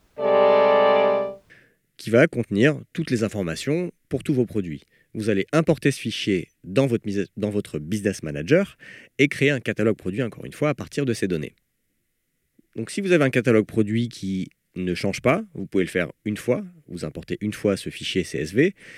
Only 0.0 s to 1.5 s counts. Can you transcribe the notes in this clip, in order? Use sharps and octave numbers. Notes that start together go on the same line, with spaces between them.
C3 G3 G#3 A4 D5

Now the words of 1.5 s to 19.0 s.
qui va contenir toutes les informations pour tous vos produits. Vous allez importer ce fichier dans votre, dans votre Business Manager et créer un catalogue produit, encore une fois, à partir de ces données. Donc si vous avez un catalogue produit qui ne change pas, vous pouvez le faire une fois, vous importez une fois ce fichier CSV